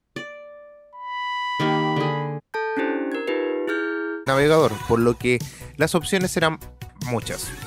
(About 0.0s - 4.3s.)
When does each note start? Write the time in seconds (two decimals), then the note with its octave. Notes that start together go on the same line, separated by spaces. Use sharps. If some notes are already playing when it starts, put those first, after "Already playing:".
0.16 D5
0.95 B5
1.60 D#3 A#3 G4
1.96 D3 G#4
2.54 A4 A5 G6
2.77 C#4 D4 E4 G4 C5
3.12 A#4 G#6
3.28 D#4 F4 G4 B4
3.68 E4 G#4 F6 G6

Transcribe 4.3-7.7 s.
navegador, por lo que las opciones serán muchas